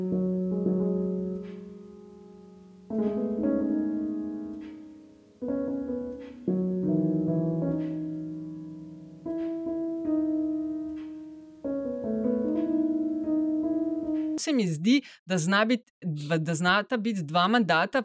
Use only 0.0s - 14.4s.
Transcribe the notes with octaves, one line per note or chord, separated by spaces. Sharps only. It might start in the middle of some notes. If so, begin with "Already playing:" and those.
Already playing: F#3
F#3
G#3
F#3
G#3
A3
G#3
A3
B3
D#4
C#4
C#4
D#4
B3
C#4
C#4
B3
F#3
D#3
E3
E3
C#4
D#4
E4
E4
D#4
C#4
B3
A3
B3
D#4
E4
D#4
D#4
E4
D#4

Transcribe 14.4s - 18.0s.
se mi zdi, da, zna bit, da znata biti dva mandata,